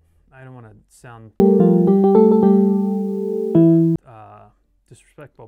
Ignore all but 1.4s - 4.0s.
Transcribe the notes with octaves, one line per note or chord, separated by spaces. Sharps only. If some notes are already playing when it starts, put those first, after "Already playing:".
Already playing: G3 A3 G4 A4 A#4
F3 F4
G3 G4
G4
A3 A4
A4
G3 G4
E3 E4